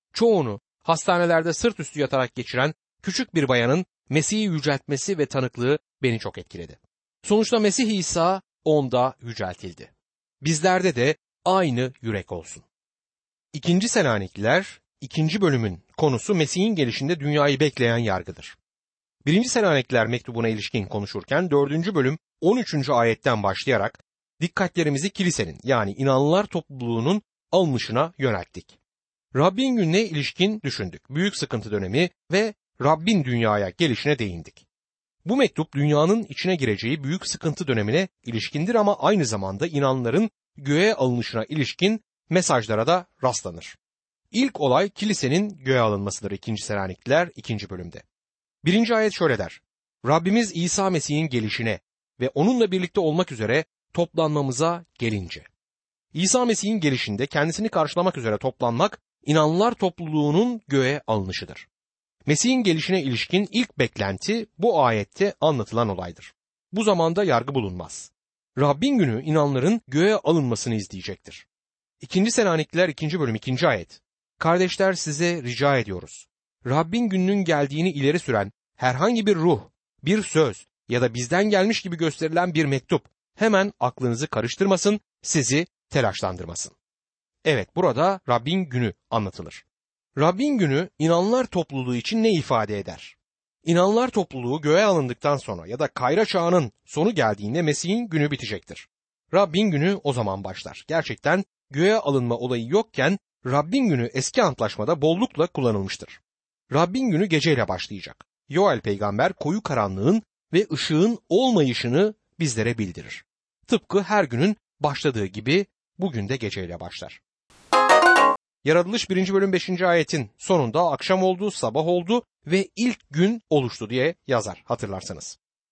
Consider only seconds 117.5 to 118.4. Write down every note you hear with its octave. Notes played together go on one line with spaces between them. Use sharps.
C4 G#4
F#3 A#3 D#5
F4 F#5
D#3 G#3 C#4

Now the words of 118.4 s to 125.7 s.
Yaratılış 1. bölüm 5. ayetin sonunda akşam oldu, sabah oldu ve ilk gün oluştu diye yazar hatırlarsanız.